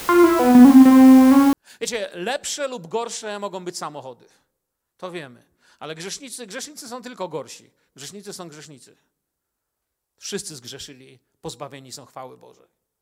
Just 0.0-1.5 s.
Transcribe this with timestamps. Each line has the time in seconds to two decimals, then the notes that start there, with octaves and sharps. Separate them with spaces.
0.09 F4
0.24 E4
0.39 B3
0.55 B3
0.65 C#4
0.70 C4
0.85 C4
1.31 C#4